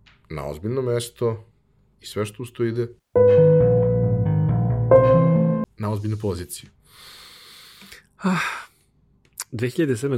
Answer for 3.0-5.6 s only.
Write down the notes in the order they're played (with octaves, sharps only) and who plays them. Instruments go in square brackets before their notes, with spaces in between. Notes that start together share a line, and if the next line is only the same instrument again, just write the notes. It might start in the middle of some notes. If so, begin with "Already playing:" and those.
[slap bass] G#2 [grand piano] B4
[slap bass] D#3
A#1
A#1
G#2
D#3
A#1
A#1
[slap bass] C3 [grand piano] C5
[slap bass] E3
A3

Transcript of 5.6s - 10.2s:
na ozbiljnu poziciju? 2007.